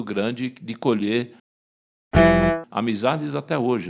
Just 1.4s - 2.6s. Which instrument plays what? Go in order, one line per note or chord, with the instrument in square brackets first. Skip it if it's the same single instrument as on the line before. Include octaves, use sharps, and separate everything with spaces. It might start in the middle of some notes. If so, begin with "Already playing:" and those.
[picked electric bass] F1 F3 G3 [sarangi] E3